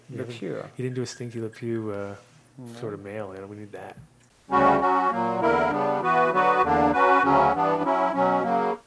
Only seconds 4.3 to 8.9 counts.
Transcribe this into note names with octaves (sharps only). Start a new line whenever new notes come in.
D2 C#3 G3 C#4 F#4
F#3 C#4 F#4
A#2 F#3 A#3
E2 D3 A#3 E4 A#4
C#3 G3 B3 D4
E3 B3 F#4 B4
D3 F#3 B3 F#4 B4
E2 D3 A#3 D4
F#3 C#4 F#4 B4
D2 C#3 F#3 C#4
G2 E3 B3 D4
F#3 C#4 E4
B2 F#3 C#4
C#3 F#3 A#3